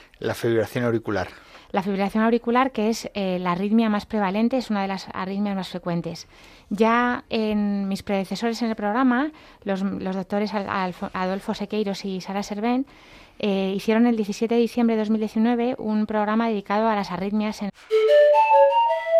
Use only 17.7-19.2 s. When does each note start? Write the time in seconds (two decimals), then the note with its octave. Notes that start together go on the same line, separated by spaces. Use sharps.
17.91 A4
18.08 D5
18.33 A5
18.52 C#5
18.69 A#5
18.88 E5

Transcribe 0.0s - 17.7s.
La fibrilación auricular. La fibrilación auricular, que es eh, la arritmia más prevalente, es una de las arritmias más frecuentes. Ya en mis predecesores en el programa, los, doctores Adolfo Sequeiros y Sara Servén, eh, hicieron el 17 de diciembre de 2019 un programa dedicado a las arritmias en